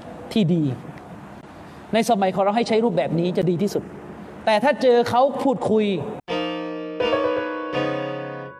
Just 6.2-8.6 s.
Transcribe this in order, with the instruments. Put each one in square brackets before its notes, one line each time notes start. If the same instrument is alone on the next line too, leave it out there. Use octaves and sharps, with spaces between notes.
[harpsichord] F3 A#3 D#4
[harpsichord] F3 A#3 D#4 [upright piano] B4
[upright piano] C#5
B4
B4
[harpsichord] C#3 F3 B3 D#4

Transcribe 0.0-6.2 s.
ที่ดีในสมัยของเราให้ใช้รูปแบบนี้จะดีที่สุดแต่ถ้าเจอเขาพูดคุย